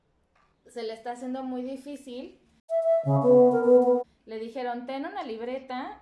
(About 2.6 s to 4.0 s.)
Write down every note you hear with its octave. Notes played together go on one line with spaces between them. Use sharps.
E5
E5
C#3
B3
A#4
B3
B3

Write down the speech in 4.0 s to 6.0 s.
Le dijeron, ten una libreta.